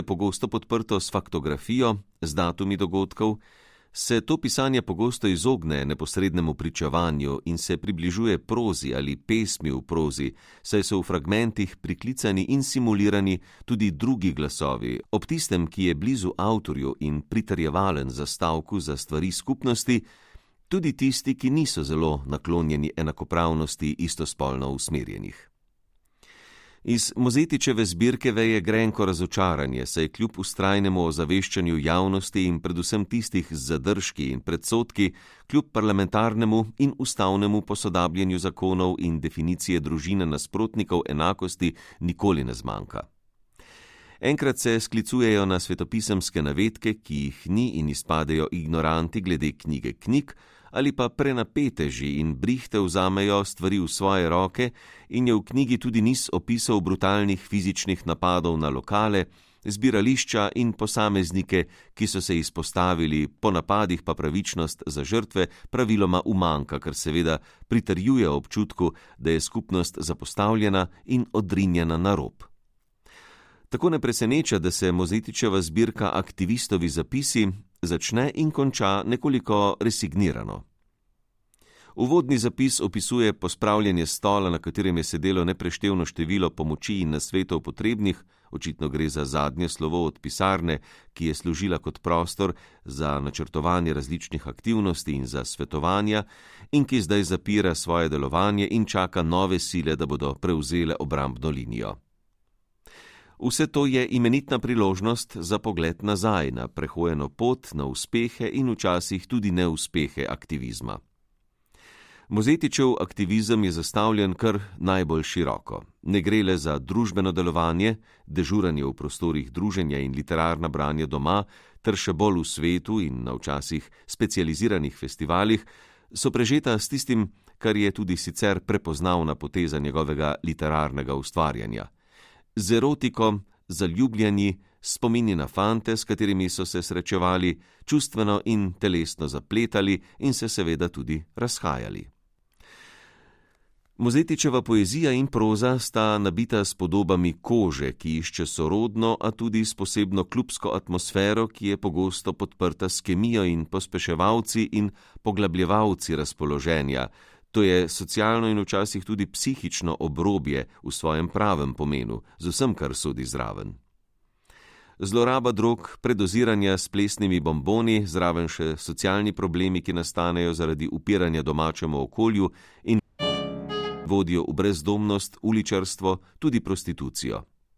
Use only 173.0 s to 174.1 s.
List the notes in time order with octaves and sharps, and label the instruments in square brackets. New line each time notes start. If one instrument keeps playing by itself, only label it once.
[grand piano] D2 C#3 F3 G#3 [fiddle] D5
[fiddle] G#4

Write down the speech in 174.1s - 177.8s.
vodijo v brezdomnost, uličarstvo, tudi prostitucijo.